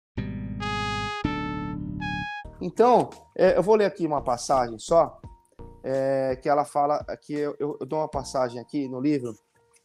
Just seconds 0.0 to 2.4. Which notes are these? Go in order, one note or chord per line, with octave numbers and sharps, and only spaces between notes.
G#1 B2 G3
G#4
D1 B1 D4 A4
G#5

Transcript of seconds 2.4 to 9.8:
Então, é, eu vou ler aqui uma passagem só, é, que ela fala, que eu, eu, dou uma passagem aqui no livro.